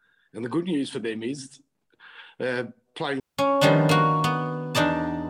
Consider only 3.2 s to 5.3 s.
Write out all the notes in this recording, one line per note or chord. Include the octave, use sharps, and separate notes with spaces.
C#4
D#3 F3 G3 B3 D4
A#3 F#4
B3
E2 D4 D#4 D5 A5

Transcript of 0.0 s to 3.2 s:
And the good news for them is uh, playing